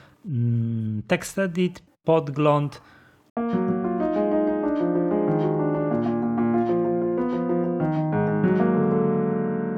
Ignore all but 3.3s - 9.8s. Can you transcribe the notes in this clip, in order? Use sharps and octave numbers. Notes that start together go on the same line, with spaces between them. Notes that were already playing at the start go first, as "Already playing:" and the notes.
A#3
F#3
F#3
F4
D#4
G#3
D#4
D#4
D4
F3
F3
G#3
D#3
F#4
D4
D4
A#2
A#2
A#2
A#2
F4
F3
F3
F4
B3
F3
F3
F3
D#3
D#3
G#2
G#2
F#3
A#3
D3
D3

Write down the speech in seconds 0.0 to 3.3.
Mm, text edit, podgląd.